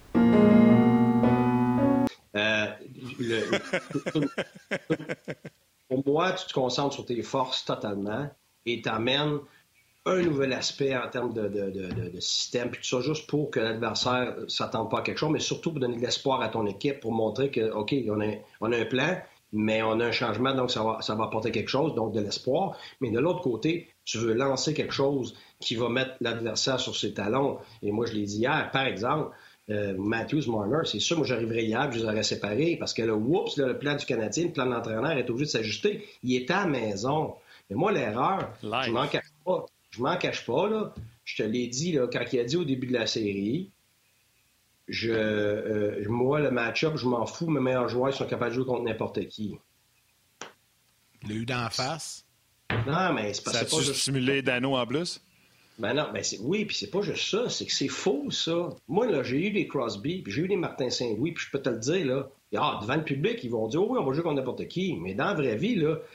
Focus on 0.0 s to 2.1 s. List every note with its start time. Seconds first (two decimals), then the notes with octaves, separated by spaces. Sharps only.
0.15 A#2 F3 A#3
0.33 G#3
0.51 A#3
0.69 B2
1.23 B2 B3
1.78 B2 C#4